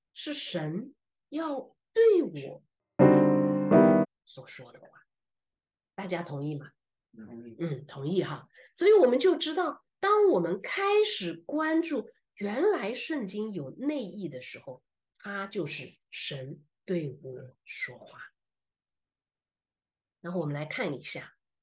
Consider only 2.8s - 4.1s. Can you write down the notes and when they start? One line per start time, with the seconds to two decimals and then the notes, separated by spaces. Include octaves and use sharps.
2.99 D3 G3 C4 D#4 F#4
3.71 D#3 G3 B3 E4 G4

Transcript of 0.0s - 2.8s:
是神要对我